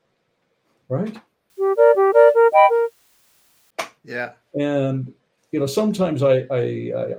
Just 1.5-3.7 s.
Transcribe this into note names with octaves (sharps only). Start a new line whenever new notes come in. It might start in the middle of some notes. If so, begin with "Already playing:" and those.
G4
A#4 D5
G4
A#4 D5
A#4
D#5 G5 B5
A#4